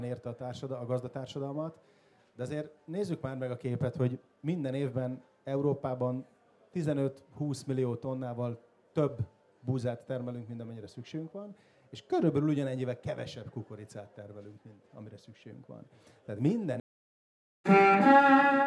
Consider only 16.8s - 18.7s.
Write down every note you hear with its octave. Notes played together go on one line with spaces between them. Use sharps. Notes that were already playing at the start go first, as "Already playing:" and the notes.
G3
C#4